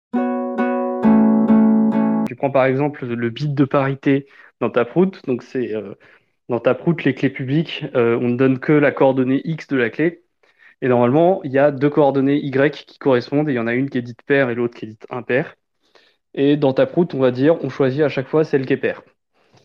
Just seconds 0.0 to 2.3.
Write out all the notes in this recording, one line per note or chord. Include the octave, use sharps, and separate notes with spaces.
B3 F#4 C#5
B3 F#4 C#5
E3 A3 C#4
E3 A3 C#4
E3 A3 C#4